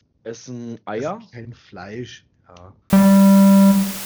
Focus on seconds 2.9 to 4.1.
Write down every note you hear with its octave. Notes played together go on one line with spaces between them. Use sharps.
G3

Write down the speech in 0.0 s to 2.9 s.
essen Eier. Kein Fleisch, ja.